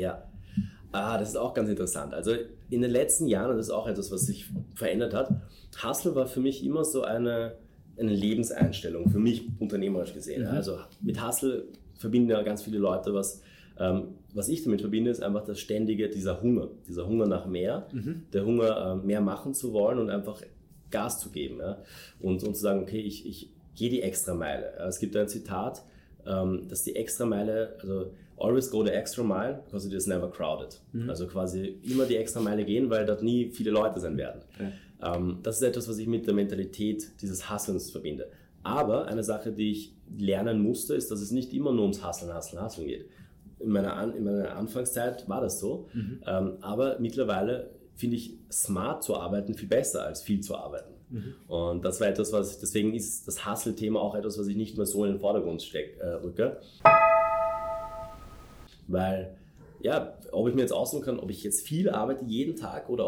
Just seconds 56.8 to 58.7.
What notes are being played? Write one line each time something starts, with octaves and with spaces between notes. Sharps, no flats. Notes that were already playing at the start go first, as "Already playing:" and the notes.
E5 A5 D#6 G#6 B6 D#7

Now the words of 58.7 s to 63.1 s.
weil, ja, ob ich mir jetzt aussuchen kann, ob ich jetzt viel arbeite jeden Tag oder